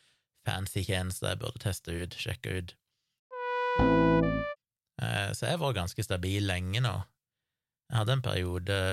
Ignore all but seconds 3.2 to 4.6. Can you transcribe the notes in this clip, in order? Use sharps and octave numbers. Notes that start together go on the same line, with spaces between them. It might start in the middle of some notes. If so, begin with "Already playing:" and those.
B4
A1 E3 C4
D5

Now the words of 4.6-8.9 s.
Eh, så jeg har vært ganske stabil lenge nå. Jeg hadde en periode